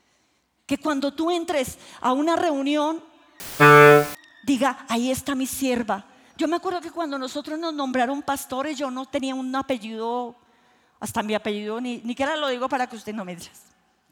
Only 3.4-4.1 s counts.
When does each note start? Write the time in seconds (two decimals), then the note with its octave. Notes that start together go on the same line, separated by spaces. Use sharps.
3.61 D3